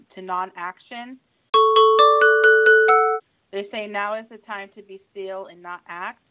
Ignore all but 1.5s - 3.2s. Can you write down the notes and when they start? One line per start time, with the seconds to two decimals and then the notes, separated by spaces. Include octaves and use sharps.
1.54 A4 C#6
1.76 A4 C#6
1.99 D5 D6
2.21 A4 F#6
2.44 A4 F#6
2.66 A4 F#6
2.88 F#5 E6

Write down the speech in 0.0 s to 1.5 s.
to non-action.